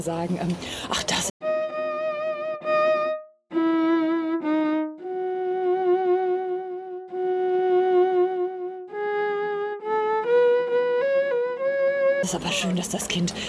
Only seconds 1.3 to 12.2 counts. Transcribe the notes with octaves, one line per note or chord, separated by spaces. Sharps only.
D#5
D#5
D#5
E4
D#4
F#4
F#4
G#4
A4
B4
B4
C#5
B4
C#5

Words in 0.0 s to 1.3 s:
sagen, ähm, ach das